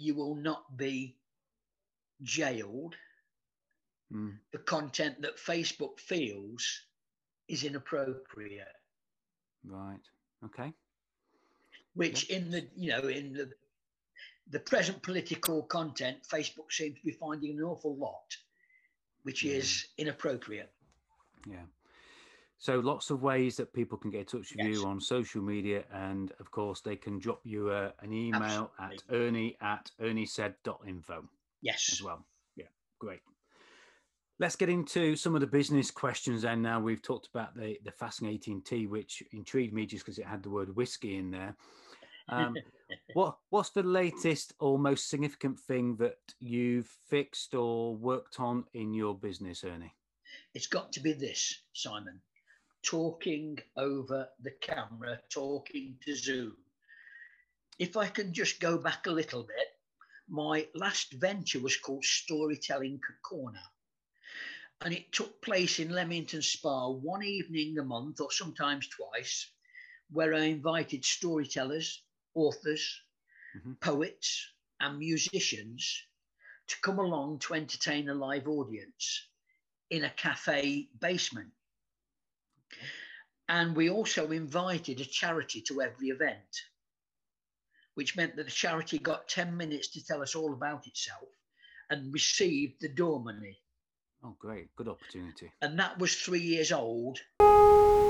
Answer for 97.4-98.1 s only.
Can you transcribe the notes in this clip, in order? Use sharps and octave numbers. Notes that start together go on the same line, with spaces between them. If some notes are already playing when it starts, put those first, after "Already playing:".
Already playing: G#4